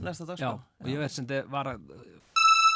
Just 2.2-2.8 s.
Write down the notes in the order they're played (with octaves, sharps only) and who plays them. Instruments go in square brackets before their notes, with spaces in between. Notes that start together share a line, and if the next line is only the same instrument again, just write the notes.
[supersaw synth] E6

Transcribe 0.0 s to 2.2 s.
Næsta Já, dagskrá og ég veit sem þetta var að